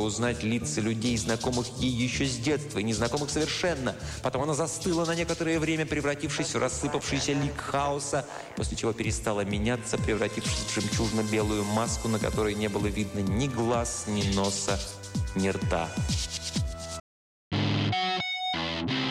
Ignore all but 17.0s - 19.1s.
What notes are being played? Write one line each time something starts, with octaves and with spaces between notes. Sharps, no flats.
G#2 D3
F#3 F#5
F#5
E2
C#2 C4